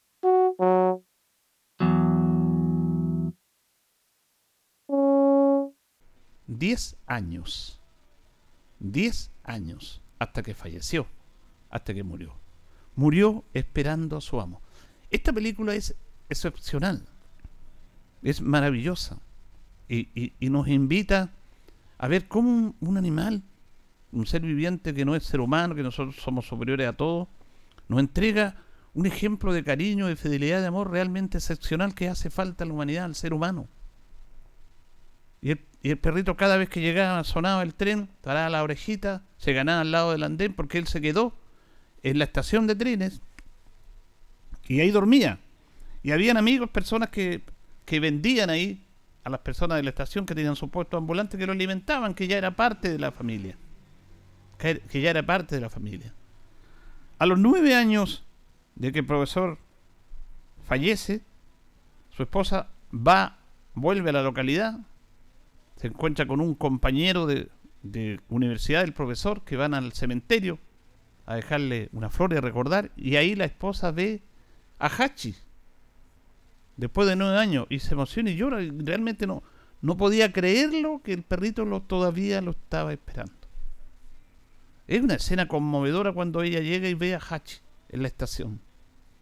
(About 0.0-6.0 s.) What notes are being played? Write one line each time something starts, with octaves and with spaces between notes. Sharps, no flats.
F#4
F#3
E2 F#3
C#4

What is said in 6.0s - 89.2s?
Diez años. Diez años hasta que falleció, hasta que murió. Murió esperando a su amo. Esta película es excepcional, es maravillosa y, nos invita a ver cómo un, animal, un ser viviente que no es ser humano, que nosotros somos superiores a todos, nos entrega un ejemplo de cariño, de fidelidad, de amor realmente excepcional que hace falta a la humanidad, al ser humano. Y el, perrito cada vez que llegaba, sonaba el tren, paraba la orejita, se ganaba al lado del andén porque él se quedó en la estación de trenes y ahí dormía. Y habían amigos, personas que, que vendían ahí a las personas de la estación que tenían su puesto ambulante que lo alimentaban, que ya era parte de la familia. Que, ya era parte de la familia. A los nueve años de que el profesor fallece, su esposa va, vuelve a la localidad, se encuentra con un compañero de, universidad del profesor que van al cementerio a dejarle una flor y a recordar, y ahí la esposa ve a Hachi, después de nueve años y se emociona y llora realmente no, no podía creerlo que el perrito lo, todavía lo estaba esperando. Es una escena conmovedora cuando ella llega y ve a Hachi en la estación.